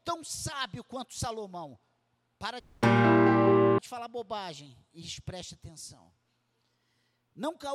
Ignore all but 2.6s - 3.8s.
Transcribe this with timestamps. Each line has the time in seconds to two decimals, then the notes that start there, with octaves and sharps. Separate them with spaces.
2.83 A#2 G3
3.04 E4
3.26 G4
3.47 G4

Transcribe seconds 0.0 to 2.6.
tão sábio quanto Salomão. Para